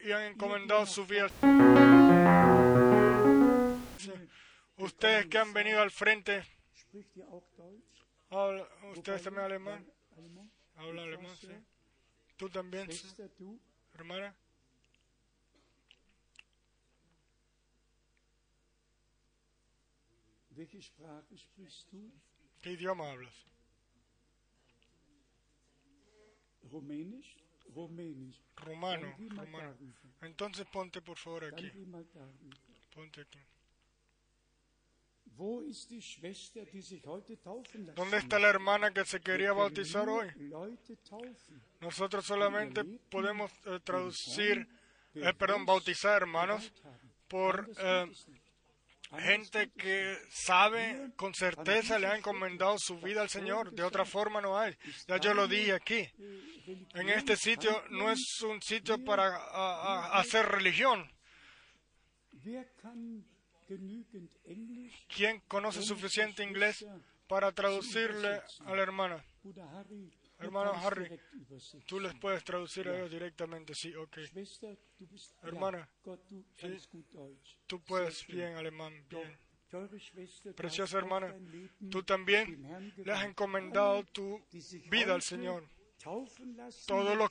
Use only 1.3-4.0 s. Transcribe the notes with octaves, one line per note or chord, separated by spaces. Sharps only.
C#4
B2
C#4
F4
F3
F2
B2
B2
B2
G#3
G#4
C#4
B3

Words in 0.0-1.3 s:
y han encomendado su vida al